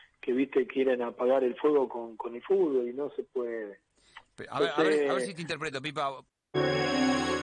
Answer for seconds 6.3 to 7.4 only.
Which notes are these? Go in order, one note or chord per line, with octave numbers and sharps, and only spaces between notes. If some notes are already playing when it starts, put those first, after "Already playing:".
E2 D3 C4 F#4 C#5 G#6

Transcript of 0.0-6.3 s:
que viste quieren apagar el fuego con, con el fútbol y no se puede. A ver, a, ver, a ver, si te interpreto, Pipa.